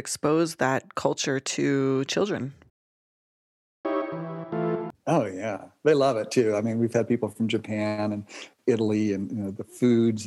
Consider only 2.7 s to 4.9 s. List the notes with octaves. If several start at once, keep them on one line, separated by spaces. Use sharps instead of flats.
D#4 E4 G4 C#5
E3
E3 A3 F4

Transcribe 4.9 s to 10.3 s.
Oh yeah, they love it too. I mean, we've had people from Japan and Italy, and you know, the foods